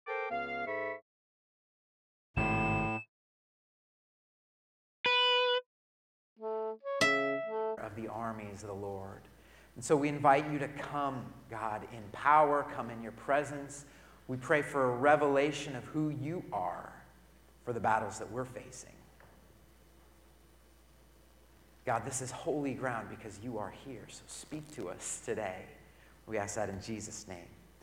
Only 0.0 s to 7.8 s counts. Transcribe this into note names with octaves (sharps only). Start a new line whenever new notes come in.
A4 A#4 C5 G5 D6
C#2 B3 F5
G#2 A4 E5 B5 C#6
G#1 A2 C3 E7
B4
A3
C#5
C#3 E5
A3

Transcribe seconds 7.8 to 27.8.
of the armies of the Lord. And so we invite you to come, God, in power, come in your presence. We pray for a revelation of who you are for the battles that we're facing. God, this is holy ground because you are here. So speak to us today. We ask that in Jesus' name.